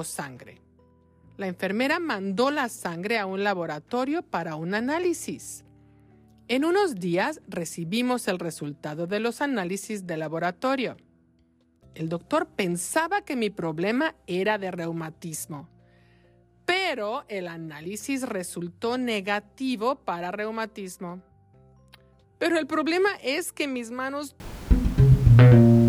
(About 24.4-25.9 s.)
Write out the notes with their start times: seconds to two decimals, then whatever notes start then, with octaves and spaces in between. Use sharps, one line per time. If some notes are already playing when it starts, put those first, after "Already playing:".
24.71 B3
24.85 B3
24.98 C#3
25.12 C#3
25.26 A#2
25.39 B2
25.51 A#2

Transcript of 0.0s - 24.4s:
sangre. La enfermera mandó la sangre a un laboratorio para un análisis. En unos días recibimos el resultado de los análisis de laboratorio. El doctor pensaba que mi problema era de reumatismo, pero el análisis resultó negativo para reumatismo. Pero el problema es que mis manos